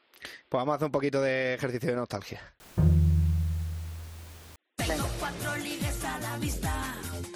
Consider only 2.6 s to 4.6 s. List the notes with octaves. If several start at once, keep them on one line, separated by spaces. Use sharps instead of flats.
E2 D#3 F3